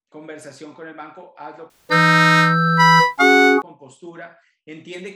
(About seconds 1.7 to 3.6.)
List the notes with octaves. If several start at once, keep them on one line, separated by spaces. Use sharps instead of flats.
E3 D#4 E6 G6
B5
C#4 F#4 G#4 F#5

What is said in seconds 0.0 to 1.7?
conversación con el banco, hazlo